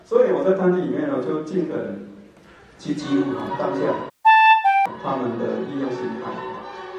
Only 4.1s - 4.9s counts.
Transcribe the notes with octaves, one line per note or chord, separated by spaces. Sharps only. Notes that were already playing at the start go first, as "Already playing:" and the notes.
A5
G5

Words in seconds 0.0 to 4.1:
所以我在滩地里面呢，就尽可能去记录当下